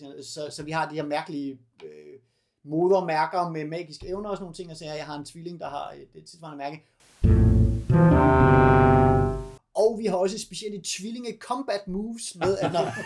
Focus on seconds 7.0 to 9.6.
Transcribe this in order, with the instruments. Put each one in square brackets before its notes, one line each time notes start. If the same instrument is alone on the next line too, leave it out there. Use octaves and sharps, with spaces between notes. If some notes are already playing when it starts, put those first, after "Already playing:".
[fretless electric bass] A#1 F2 A2
[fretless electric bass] B2 E3 [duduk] F3
[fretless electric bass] D#2 D4 [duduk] C3
[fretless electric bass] G1 B2 D3